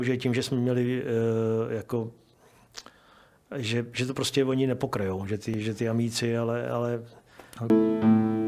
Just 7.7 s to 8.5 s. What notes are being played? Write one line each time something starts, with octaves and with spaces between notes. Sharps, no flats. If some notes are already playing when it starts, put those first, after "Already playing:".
Already playing: A2 A3 E4
A2